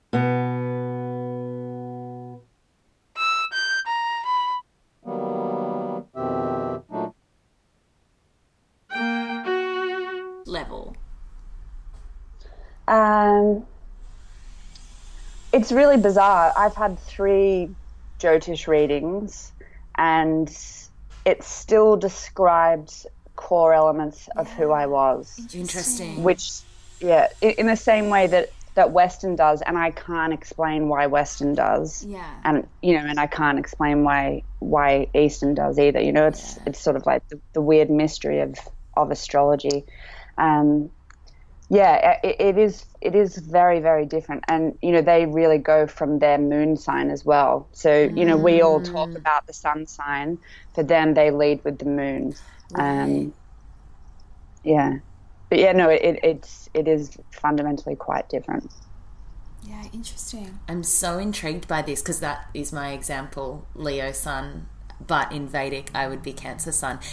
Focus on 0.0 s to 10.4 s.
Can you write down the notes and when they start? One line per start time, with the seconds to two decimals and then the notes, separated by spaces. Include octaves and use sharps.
0.13 B2 B3
3.17 E6
3.52 G6
3.87 A#5
4.25 B5
5.03 D#3 F#3 G3 A#3 B3
6.16 F2 B2 D#3 C4 G4 E5
6.91 A#2 F#3 A3 D4 D#4
8.91 A#3 G5
9.45 F#4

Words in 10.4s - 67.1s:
level? Um, it's really bizarre. I've had three Jyotish readings, and it still described core elements of who I was, Interesting. which, yeah, in the same way that that Western does, and I can't explain why Western does. Yeah. and you know, and I can't explain why why Eastern does either. You know, it's it's sort of like the, the weird mystery of of astrology. Um, yeah, it, it is it is very very different, and you know they really go from their moon sign as well. So you know we all talk about the sun sign, for them they lead with the moon. Um, yeah, but yeah, no, it, it's it is fundamentally quite different. Yeah, interesting. I'm so intrigued by this because that is my example, Leo sun. But in Vedic, I would be Cancer sun.